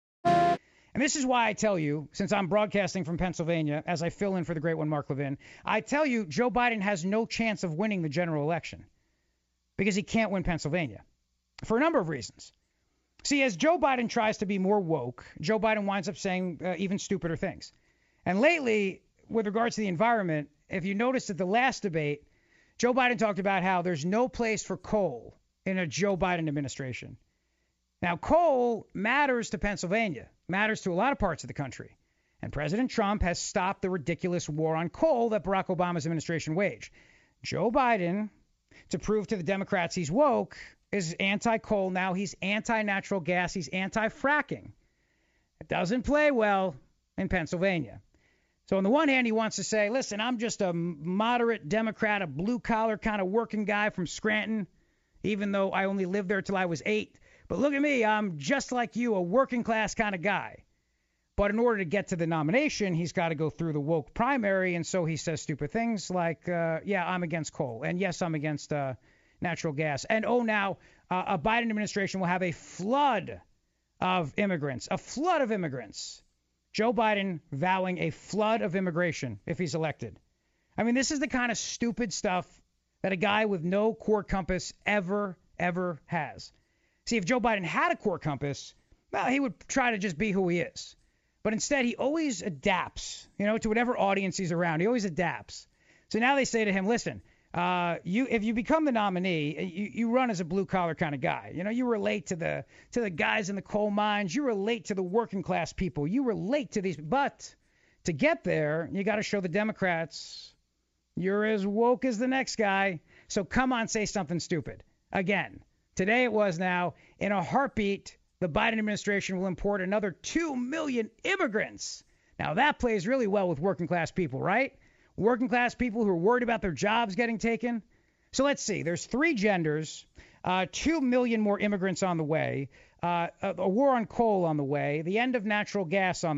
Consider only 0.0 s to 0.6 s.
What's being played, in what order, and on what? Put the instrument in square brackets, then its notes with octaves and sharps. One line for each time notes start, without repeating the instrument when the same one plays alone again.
[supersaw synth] E2 C#3 E3 G3 [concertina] F4